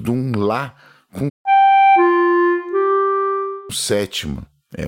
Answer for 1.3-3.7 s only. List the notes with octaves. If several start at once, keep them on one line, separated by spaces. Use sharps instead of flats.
G5
F4
G4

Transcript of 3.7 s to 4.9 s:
sétima. É